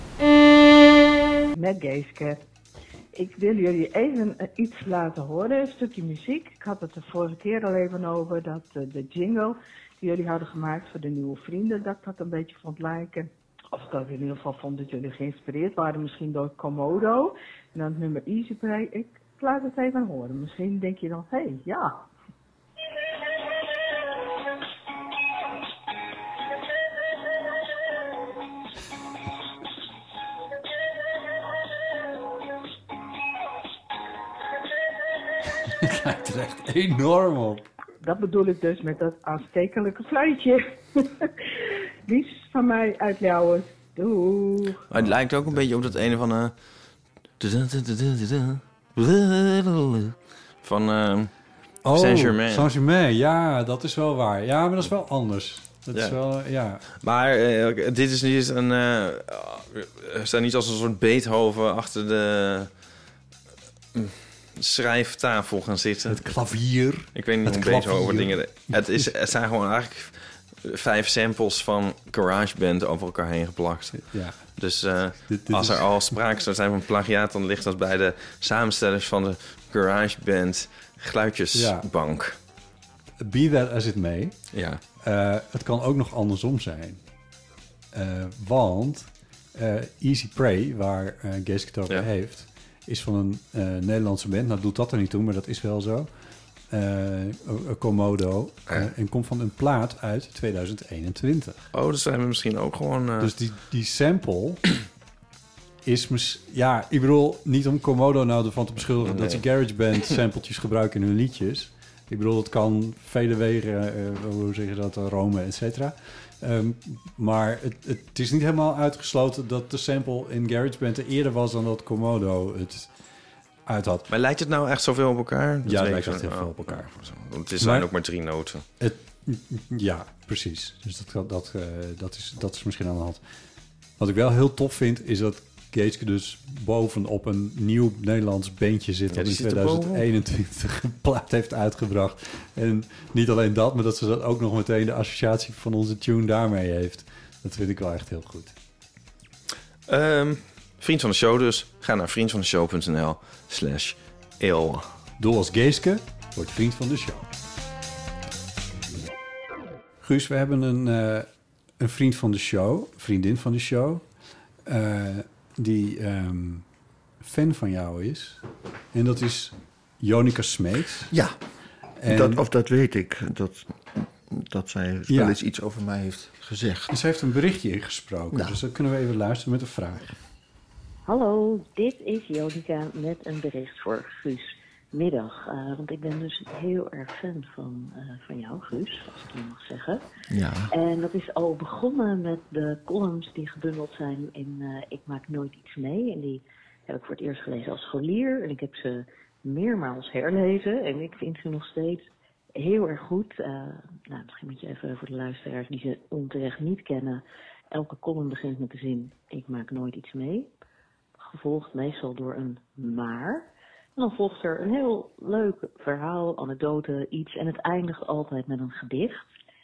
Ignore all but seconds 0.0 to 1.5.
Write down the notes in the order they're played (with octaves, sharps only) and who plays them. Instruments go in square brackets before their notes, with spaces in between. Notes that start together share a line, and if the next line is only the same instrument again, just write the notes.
[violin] D4